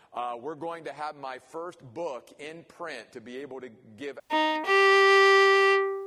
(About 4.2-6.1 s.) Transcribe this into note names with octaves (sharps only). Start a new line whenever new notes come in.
D#4
G4